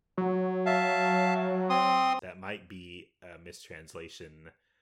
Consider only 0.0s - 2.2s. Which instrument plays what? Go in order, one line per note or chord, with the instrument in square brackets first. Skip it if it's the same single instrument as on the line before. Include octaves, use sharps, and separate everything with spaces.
[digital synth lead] F#3
[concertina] E5 F5 A5
C4 C6 D#6